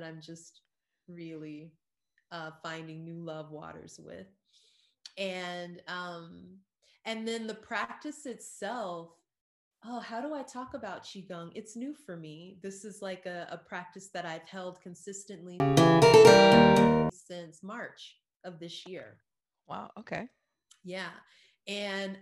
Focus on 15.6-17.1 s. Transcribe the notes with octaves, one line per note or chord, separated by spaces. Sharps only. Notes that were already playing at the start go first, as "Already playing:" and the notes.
Already playing: C#3 G4
E3
E3 A#4
A4
G3 A#4
D#2
D#2